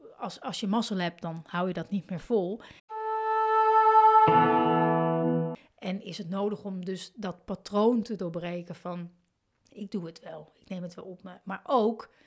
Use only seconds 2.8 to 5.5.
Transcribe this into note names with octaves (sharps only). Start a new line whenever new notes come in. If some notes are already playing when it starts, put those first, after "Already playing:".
A4
E3 B3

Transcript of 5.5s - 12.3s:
En is het nodig om dus dat patroon te doorbreken van... ik doe het wel, ik neem het wel op me. Maar ook